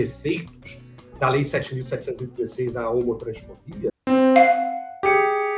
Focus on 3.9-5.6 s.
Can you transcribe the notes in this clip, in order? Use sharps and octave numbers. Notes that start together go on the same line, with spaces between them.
C4
F5 F#5
G4 G#4 C#7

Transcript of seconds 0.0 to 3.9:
efeitos da Lei 7.716 à homotransfobia,